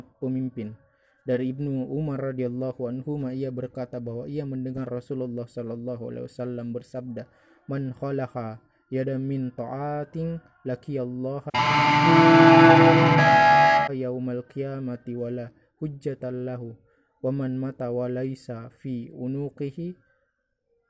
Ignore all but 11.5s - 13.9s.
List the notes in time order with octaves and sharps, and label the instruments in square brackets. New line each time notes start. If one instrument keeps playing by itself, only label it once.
[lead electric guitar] B2 D3
[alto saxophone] E3
[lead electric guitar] D5 E5 [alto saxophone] G#5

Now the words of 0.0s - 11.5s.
pemimpin dari Ibnu Umar radhiyallahu anhu ia berkata bahwa ia mendengar Rasulullah sallallahu alaihi wasallam bersabda man khalaqa yada min ta'atin laki Allah